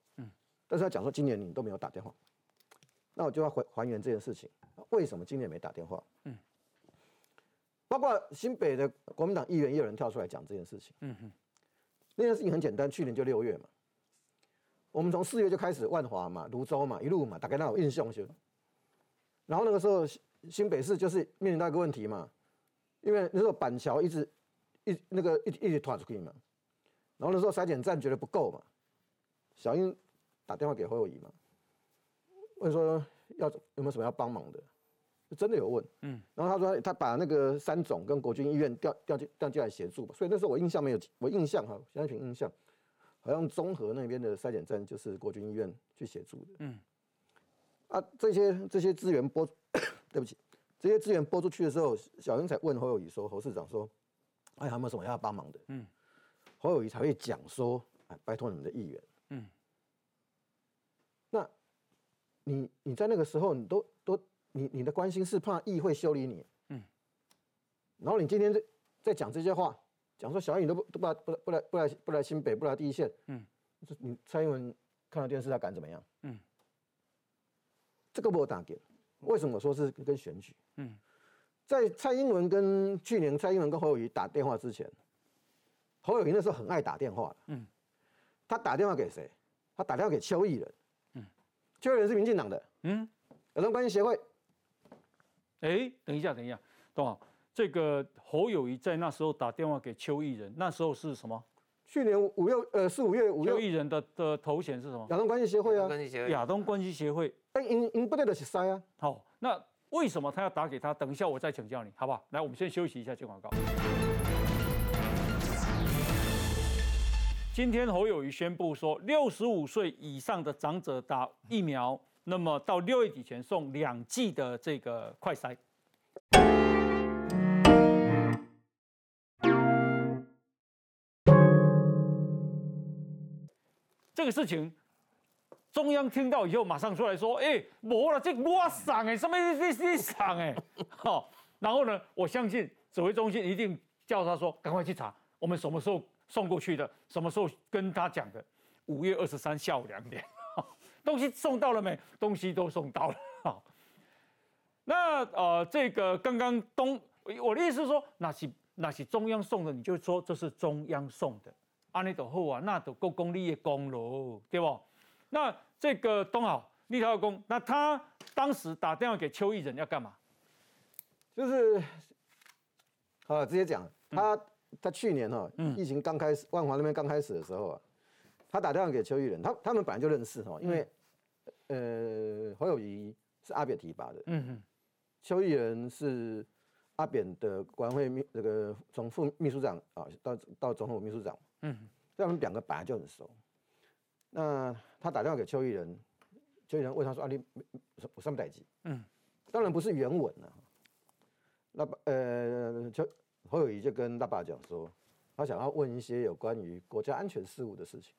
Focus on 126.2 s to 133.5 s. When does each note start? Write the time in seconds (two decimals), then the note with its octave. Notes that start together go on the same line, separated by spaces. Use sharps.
126.34 D2 A3 F4 G4 G#4 C#5 F#5 G5
127.29 D#3 F#3
127.65 A#3 D4 D#4 F5
128.05 A#2 D3
129.44 C3 A#3 E4 G4 F5 G#5
131.27 D3 D#3 F#3 G#4 C5 C#5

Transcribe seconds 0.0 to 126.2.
嗯。但是他讲说今年你都没有打电话，那我就要还还原这件事情，为什么今年没打电话？嗯。包括新北的国民党议员也有人跳出来讲这件事情。嗯哼。那件事情很简单，去年就六月嘛，我们从四月就开始万华嘛、泸州嘛，一路嘛，大概那有印象就。然后那个时候新北市就是面临到一个问题嘛，因为那时候板桥一直一那个一一直拖出去嘛，然后那时候筛检站觉得不够嘛，小英打电话给侯友谊嘛，问说要有没有什么要帮忙的。真的有问，嗯，然后他说他把那个三总跟国军医院调调进调进来协助吧，所以那时候我印象没有，我印象哈，现在凭印象，好像综合那边的筛检站就是国军医院去协助的，嗯，啊，这些这些资源拨，对不起，这些资源拨出去的时候，小英才问侯友谊说，侯市长说，哎，有没有什么要帮忙的？嗯，侯友谊才会讲说，哎，拜托你们的议员，嗯，那你你在那个时候你都都。你你的关心是怕议会修理你，嗯，然后你今天在在讲这些话，讲说小英都不都不来不来不来不来新北不来第一线，嗯，你蔡英文看到电视他敢怎么样？嗯，这个我打点，为什么说是跟选举？嗯，在蔡英文跟去年蔡英文跟侯友谊打电话之前，侯友谊那时候很爱打电话嗯，他打电话给谁？他打电话给邱毅人，嗯，邱毅人是民进党的，嗯，有人关系协会。哎，等一下，等一下，董好？这个侯友谊在那时候打电话给邱毅人，那时候是什么？去年五月，呃，四五月五月。邱毅人的的头衔是什么？亚东关系协会啊。亚东关系协会。哎，因因不对的是塞啊。好，那为什么他要打给他？等一下我再请教你，好不好？来，我们先休息一下，接广告。今天侯友谊宣布说，六十五岁以上的长者打疫苗。那么到六月底前送两剂的这个快筛，